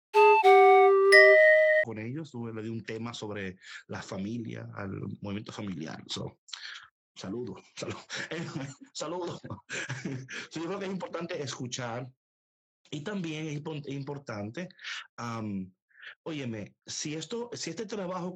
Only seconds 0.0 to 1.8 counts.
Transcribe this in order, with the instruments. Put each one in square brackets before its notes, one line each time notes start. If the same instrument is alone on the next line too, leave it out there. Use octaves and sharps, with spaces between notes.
[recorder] G#4 [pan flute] A5
[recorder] G4 [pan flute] F#5
[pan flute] D#5 [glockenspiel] A#6 B6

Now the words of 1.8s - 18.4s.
con ellos, tuve, le di un tema sobre la familia, al movimiento familiar. So, saludos, saludos. yo creo que es importante escuchar y también es importante Óyeme, si esto, si este trabajo